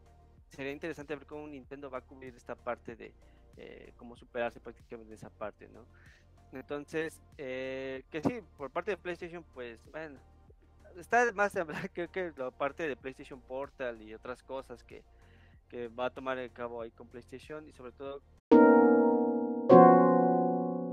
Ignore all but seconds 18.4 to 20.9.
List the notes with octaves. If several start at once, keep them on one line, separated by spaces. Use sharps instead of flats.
A#3 B3 C#4 D#4 A#4
F3 B3 C#4 F#4 C5 C#5